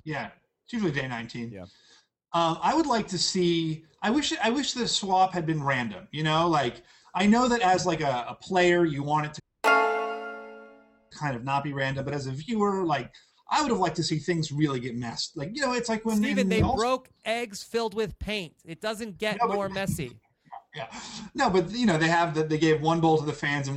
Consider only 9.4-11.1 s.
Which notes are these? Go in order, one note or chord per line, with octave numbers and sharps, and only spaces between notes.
A3 C#4 F5